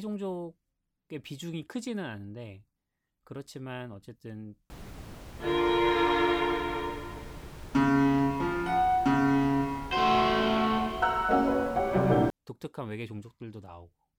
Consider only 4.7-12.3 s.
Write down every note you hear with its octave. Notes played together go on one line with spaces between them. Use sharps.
D3 F4 A#4
C#3
F3
F#5
C#3
A3 F#4 C5
F#5 A#5 E6 F#6
G#3 A#3 C#4 F#4
B4 C#5
G4 C#5 F#5
F2 C3 F#3 G3
A#2 A#3 D4 E4 F#4 G6